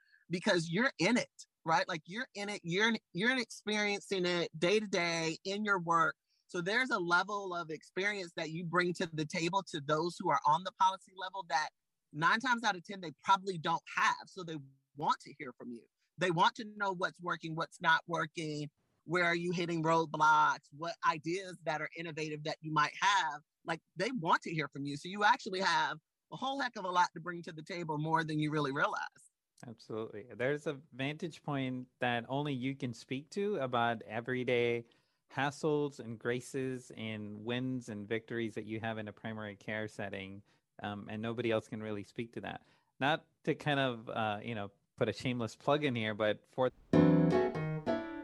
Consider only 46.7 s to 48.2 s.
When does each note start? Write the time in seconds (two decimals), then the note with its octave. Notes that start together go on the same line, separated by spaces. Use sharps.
46.93 E2 E3 F#3 C4 D4
47.31 A3 B3 C#4 F#4 G#4
47.55 D#3
47.86 D4 E4 C#5 E5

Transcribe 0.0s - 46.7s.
because you're in it right like you're in it you're you're experiencing it day to day in your work so there's a level of experience that you bring to the table to those who are on the policy level that nine times out of 10, they probably don't have. So they want to hear from you. They want to know what's working, what's not working, where are you hitting roadblocks, what ideas that are innovative that you might have. Like they want to hear from you. So you actually have a whole heck of a lot to bring to the table more than you really realize. Absolutely. There's a vantage point that only you can speak to about everyday hassles and graces and wins and victories that you have in a primary care setting, um, and nobody else can really speak to that. Not to kind of uh, you know put a shameless plug in here, but for